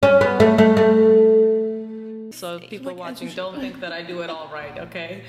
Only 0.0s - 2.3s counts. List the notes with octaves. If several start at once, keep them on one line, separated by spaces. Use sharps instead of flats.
C#4
B3
A3
A3
A3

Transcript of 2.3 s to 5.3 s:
it's so people like, watching don't think that I do it all right, okay?